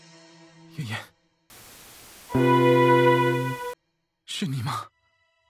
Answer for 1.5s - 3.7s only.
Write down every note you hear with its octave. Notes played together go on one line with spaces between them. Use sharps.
C3 F4 B4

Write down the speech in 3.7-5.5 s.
是你吗？